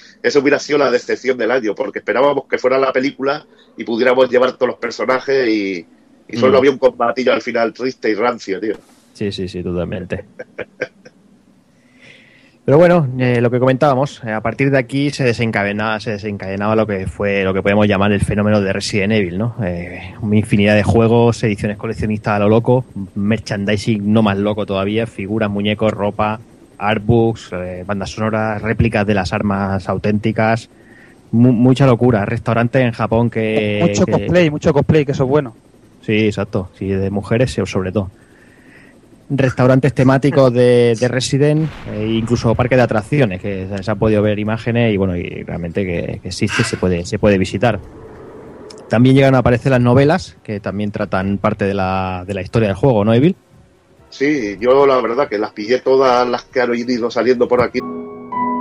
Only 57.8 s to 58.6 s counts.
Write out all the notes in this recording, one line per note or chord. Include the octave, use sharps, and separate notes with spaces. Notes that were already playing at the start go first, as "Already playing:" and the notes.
Already playing: B2 G#3 C#6
B2 G#3 B5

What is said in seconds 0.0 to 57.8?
Eso hubiera sido la decepción del año, porque esperábamos que fuera la película y pudiéramos llevar todos los personajes y, y solo Mm. había un combatillo al final triste y rancio, tío. Sí, sí, sí, totalmente. Pero bueno, eh, lo que comentábamos, eh, a partir de aquí se desencadenaba, se desencadenaba lo que fue lo que podemos llamar el fenómeno de Resident Evil, ¿no? Eh, una infinidad de juegos, ediciones coleccionistas a lo loco, merchandising no más loco todavía, figuras, muñecos, ropa, artbooks, eh, bandas sonoras, réplicas de las armas auténticas, mu- mucha locura. Restaurantes en Japón que mucho que- cosplay, mucho cosplay, que eso es bueno. Sí, exacto. Sí, de mujeres sobre todo. Restaurantes temáticos de, de Resident, e incluso parques de atracciones, que se- se ha podido ver imágenes y bueno, y realmente que, que existe, se puede, se puede visitar. También llegan a aparecer las novelas, que también tratan parte de la, de la historia del juego, ¿no, Evil? Sí, yo la verdad que las pillé todas las que han ido saliendo por aquí,